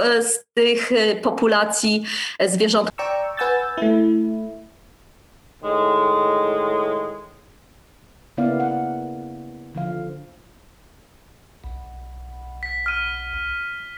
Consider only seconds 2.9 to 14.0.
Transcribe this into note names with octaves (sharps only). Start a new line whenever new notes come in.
D5 G5 A#5 C#6 E6
B4 F#5 G#5 E6 G6 A6
A3 E4
A2 D#3 G#3
C#3 A#3 B3 E4 D5 F5
F#5
D3 F3 F5
B1
B6
F6 D#7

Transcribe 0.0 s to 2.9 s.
e, z tych e, populacji e, zwierząt